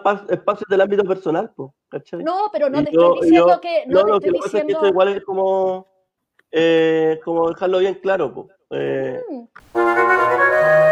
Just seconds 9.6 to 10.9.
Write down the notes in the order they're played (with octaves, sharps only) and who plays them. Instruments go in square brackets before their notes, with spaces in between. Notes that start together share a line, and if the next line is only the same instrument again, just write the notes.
[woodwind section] A#2 F4
F4
A#2 F#4
F#4
B2 F4
B4
B2 C#5
D#5
D#3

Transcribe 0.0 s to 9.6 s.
espacios del ámbito personal, pues, ¿cachai? No, pero no Y te yo- estoy diciendo yo- que. No, No, te lo que estoy pasa es que diciendo. esto igual es como. eh, como dejarlo bien claro, pues. Eh, Mm,